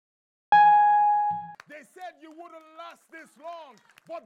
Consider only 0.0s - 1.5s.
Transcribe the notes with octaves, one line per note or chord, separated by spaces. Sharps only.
G#5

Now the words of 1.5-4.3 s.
They said you wouldn't last this long, but